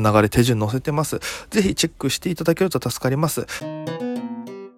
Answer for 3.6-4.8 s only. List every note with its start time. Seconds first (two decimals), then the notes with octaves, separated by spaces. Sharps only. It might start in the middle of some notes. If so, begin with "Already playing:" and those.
3.61 D#3
3.87 E3
4.00 B3
4.16 A#2
4.47 G3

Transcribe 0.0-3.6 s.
流れ手順載せてます。ぜひチェックしていただけると助かります。